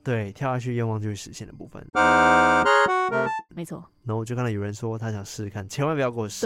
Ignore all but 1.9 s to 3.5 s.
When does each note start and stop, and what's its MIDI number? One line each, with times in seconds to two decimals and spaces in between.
1.96 2.62 40
1.96 2.62 63
1.96 2.62 72
1.96 2.62 78
1.96 2.62 86
1.96 2.62 89
2.65 2.85 68
2.65 2.85 73
2.65 2.85 82
2.65 2.85 84
2.65 2.85 89
2.65 2.85 90
2.88 3.08 66
2.88 3.08 78
3.11 3.26 48
3.11 3.26 57
3.11 3.26 70
3.26 3.38 81